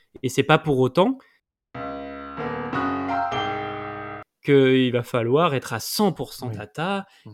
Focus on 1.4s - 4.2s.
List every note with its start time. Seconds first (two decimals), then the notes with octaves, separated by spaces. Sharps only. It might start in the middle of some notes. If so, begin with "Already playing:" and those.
1.74 C#2
2.37 D#1 A#3 B3
2.72 F#1 C#3 F#4 C#6 D#6 F#6
3.08 F5 G5 A#5 C6 E6
3.31 C2 G#2 G#4 G5 D6 G7